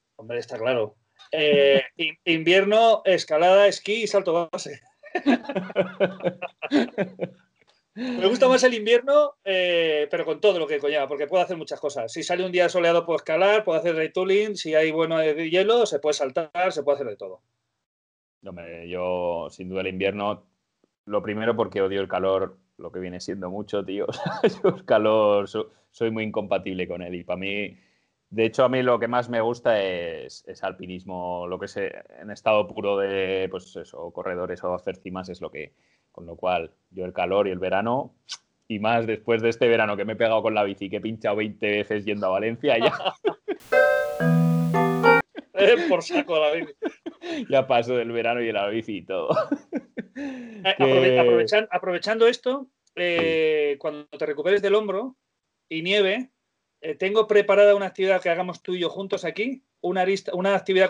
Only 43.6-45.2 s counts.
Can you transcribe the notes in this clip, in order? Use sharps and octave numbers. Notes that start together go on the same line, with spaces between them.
A#4 C5 D5 F#5
E3 B3
B3 G4 F5 A5 D6 A6
C#4 A#4 C5 G#5 A5 C#6 F6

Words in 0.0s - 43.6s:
Hombre, está claro. Eh, invierno, escalada, esquí y salto base. Me gusta más el invierno, eh, pero con todo lo que conlleva, porque puedo hacer muchas cosas. Si sale un día soleado, puedo escalar, puedo hacer retooling. Si hay bueno de hielo, se puede saltar, se puede hacer de todo. Hombre, yo sin duda el invierno, lo primero porque odio el calor, lo que viene siendo mucho, tío. yo el calor, soy muy incompatible con él y para mí de hecho, a mí lo que más me gusta es, alpinismo, lo que es en estado puro de, pues eso, corredores o hacer cimas es lo que, con lo cual yo el calor y el verano, y más después de este verano que me he pegado con la bici, que he pinchado 20 veces yendo a Valencia, ya...